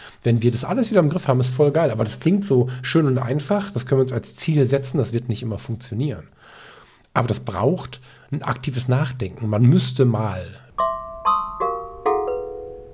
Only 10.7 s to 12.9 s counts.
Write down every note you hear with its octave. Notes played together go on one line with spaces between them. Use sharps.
E5 C6 D6
A5 C6 C#6 D#6 E6
F#4 G4 A#4 F5
E4 F#4 G#4 A4 F5 F#5
B4